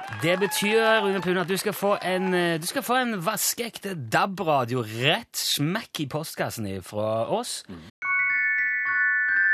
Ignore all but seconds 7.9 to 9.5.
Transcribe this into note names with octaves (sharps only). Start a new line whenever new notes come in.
C#6 F#6 C#7
B6
A6
B6
C#6 F#6 A6
G6
A6